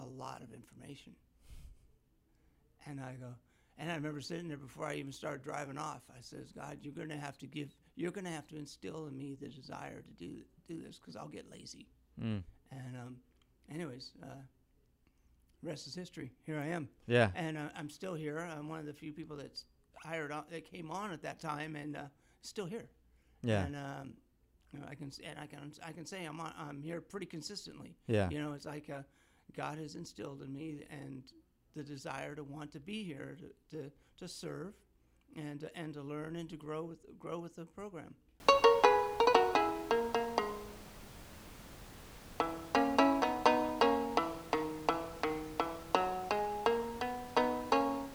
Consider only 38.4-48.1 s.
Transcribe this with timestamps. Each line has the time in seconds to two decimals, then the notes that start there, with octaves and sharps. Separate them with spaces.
38.48 C#5
38.64 A#4 C#5
38.84 G#4 B4
39.20 A#4
39.27 B4
39.34 F#4 A#4
39.55 E4 G#4
39.91 A#3
40.14 A#3
40.38 G#3
42.40 E3
42.75 A#3 C#4
42.98 C#4 E4
43.22 B3 D#4
43.46 B3 D#4
43.81 A#3 C#4
44.17 E3
44.53 D#3
44.89 E3
45.23 D#3
45.60 E3
45.95 F#3
46.31 G#3
46.66 A#3
47.01 B3
47.37 B3 D#4
47.72 A#3 C#4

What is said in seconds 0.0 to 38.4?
lot of information. And I go, and I remember sitting there before I even started driving off. I says, God, you're going to have to give, you're going to have to instill in me the desire to do do this because I'll get lazy. Mm. And um, anyways, uh, rest is history. Here I am, Yeah. and uh, I'm still here. I'm one of the few people that's hired on, that came on at that time, and uh, still here. Yeah. And um, you know, I can and I can I can say I'm on, I'm here pretty consistently. Yeah. You know, it's like uh, God has instilled in me and the desire to want to be here to to, to serve, and to, and to learn and to grow with grow with the program.